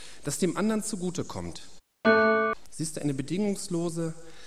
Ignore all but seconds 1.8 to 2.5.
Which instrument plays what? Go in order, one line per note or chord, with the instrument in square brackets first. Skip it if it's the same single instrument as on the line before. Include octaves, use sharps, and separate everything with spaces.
[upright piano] A3 [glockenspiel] D6 F#6 C#7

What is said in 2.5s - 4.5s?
Sie ist eine bedingungslose,